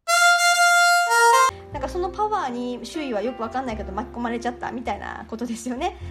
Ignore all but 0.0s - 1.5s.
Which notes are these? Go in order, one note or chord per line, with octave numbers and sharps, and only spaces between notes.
F5
F5
F5
A#4
C5